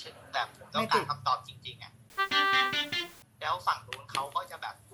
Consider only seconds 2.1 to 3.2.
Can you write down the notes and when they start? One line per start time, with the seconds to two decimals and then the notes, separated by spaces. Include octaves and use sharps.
2.18 G4
2.32 D4 G4
2.54 C4
2.73 D4
2.93 F4